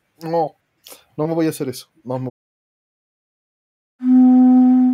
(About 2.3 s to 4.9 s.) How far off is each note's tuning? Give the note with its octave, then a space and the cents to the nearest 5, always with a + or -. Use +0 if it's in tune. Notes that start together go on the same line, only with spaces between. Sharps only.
B3 +45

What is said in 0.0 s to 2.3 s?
No, no me voy a hacer eso. No me